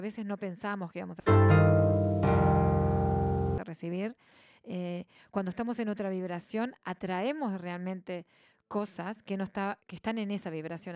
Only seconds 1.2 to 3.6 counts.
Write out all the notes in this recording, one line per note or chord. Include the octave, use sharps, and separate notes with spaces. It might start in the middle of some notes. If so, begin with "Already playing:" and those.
G2 E4 A4 C5 A6
D#3 F5 D#6
C2 F2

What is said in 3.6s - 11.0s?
a recibir. Eh, cuando estamos en otra vibración, atraemos realmente cosas que, no está, que están en esa vibración.